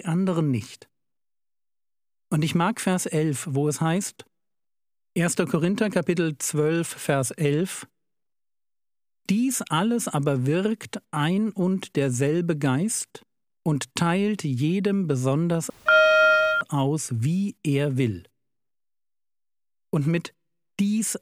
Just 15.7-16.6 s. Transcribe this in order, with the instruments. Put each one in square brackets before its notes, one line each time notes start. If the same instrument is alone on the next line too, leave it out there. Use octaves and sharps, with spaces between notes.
[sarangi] D#5 [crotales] F6